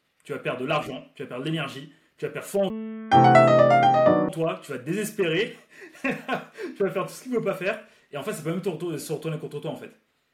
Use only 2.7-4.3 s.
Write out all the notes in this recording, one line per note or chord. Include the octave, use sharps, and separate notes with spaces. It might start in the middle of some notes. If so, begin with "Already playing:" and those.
Already playing: A3
C3 E3 A3 G5
F#5
E5
D#5
D5
F5
G5
D#5
D#3 F#3 B3 D4 D5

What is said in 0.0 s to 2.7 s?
Tu vas perdre de l'argent, tu vas perdre de l'énergie, tu vas perdre foi en